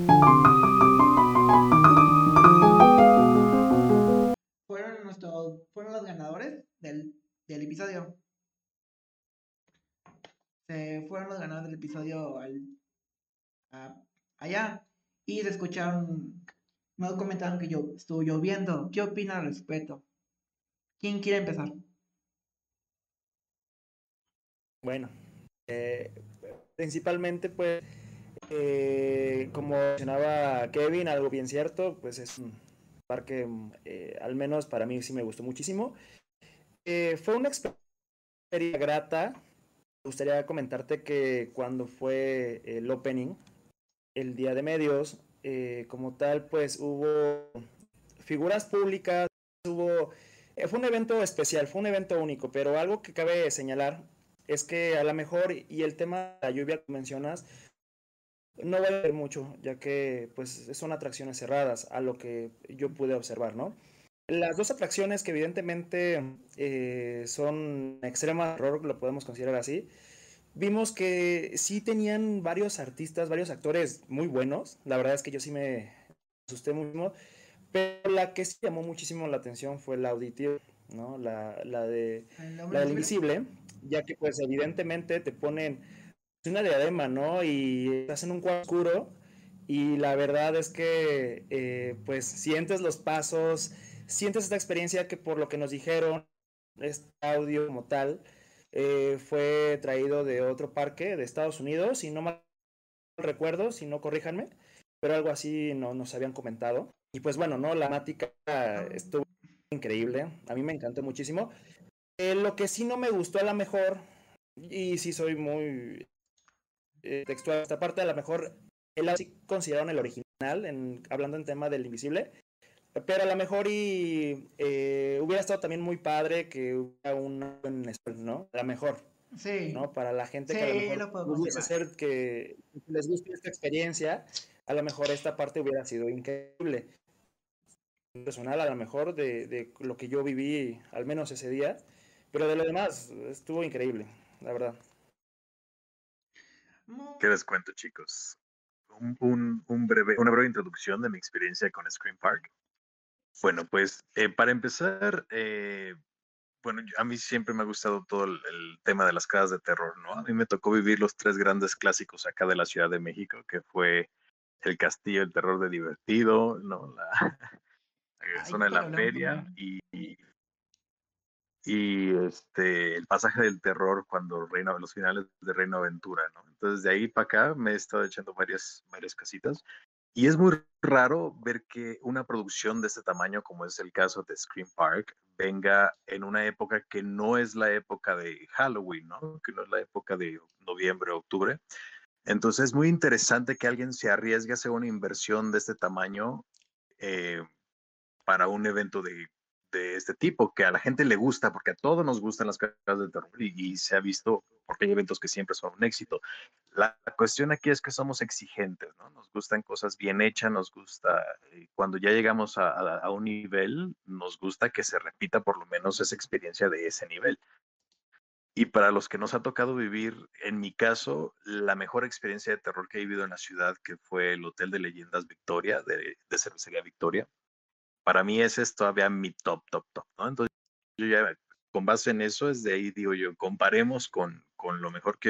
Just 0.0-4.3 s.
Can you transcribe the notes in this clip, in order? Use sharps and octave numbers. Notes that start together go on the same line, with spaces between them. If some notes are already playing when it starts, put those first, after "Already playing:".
Already playing: F3
D3 G#5
D6
C3 C6
C3 D#6
G3 D6
C3 D6
D4 C6
B2 B5
B2 C6
G#5
B2 B5
D#3 D6
D4 D#6
D6
D#3
D#3
D6
F3 D#6
G#3 G#5
B3 G5
G#3 F5
B2
G#3
C4
B2
G#3
B3